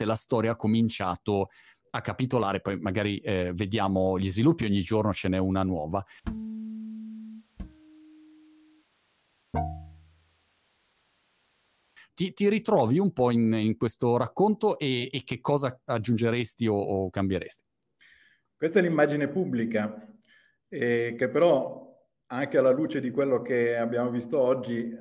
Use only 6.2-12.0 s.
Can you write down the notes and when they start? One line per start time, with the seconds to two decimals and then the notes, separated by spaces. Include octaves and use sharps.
6.27 A3
7.60 D#4
9.54 E2 D#3 D#4 F5 F#5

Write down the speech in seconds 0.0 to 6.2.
la storia ha cominciato a capitolare, poi magari eh, vediamo gli sviluppi, ogni giorno ce n'è una nuova.